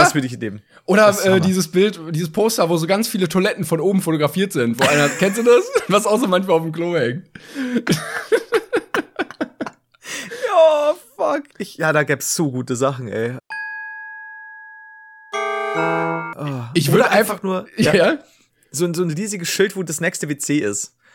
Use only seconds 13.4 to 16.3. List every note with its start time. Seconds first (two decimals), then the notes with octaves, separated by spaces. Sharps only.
13.50 A5 G#6
15.34 A3 G#4 G5 D6 C7 C#7
15.75 E3 A#5 F6 C#7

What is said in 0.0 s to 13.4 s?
Das will ich nehmen. Oder äh, dieses Bild, dieses Poster, wo so ganz viele Toiletten von oben fotografiert sind. Wo einer, kennst du das? Was auch so manchmal auf dem Klo hängt. Oh, fuck. Ich, ja, da gäb's so gute Sachen, ey.